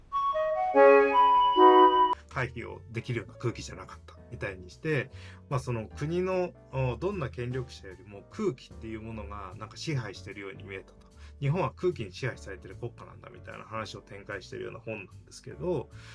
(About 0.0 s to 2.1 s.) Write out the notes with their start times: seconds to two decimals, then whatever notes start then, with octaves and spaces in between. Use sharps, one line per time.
0.13 C#6
0.34 D#5
0.54 F#5
0.74 C#4 G#4 C#5 G#5
1.14 B5
1.55 D#4 F#4 B4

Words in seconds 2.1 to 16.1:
回避をできるような空気じゃなかったみたいにして、まあその国のどんな権力者よりも空気っていうものがなんか支配してるように見えたと。日本は空気に支配されてる国家なんだみたいな話を展開してるような本なんですけど、